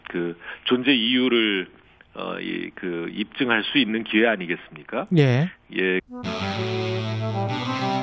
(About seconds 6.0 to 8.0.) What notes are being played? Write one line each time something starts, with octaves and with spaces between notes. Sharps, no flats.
B3
F#2 A3
G2 G3
A2 F#3
A3
A3
G3
B2 D4
B3
C4
C3
G3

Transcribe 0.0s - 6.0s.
그 존재 이유를 어, 이, 그, 입증할 수 있는 기회 아니겠습니까? 예, 예,